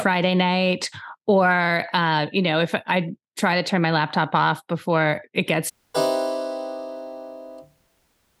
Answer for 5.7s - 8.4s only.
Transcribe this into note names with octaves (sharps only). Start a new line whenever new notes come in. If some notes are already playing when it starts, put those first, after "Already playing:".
C4 D#4 E4 G4 B4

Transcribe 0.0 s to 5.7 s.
Friday night, or uh, you know, if I try to turn my laptop off before it gets